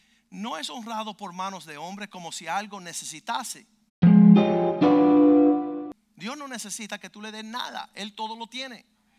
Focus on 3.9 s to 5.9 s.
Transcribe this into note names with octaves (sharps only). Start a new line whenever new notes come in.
F3 G#3
F4 G4 G#4 C#5 D#5
D4 F4 F#4 B4 D5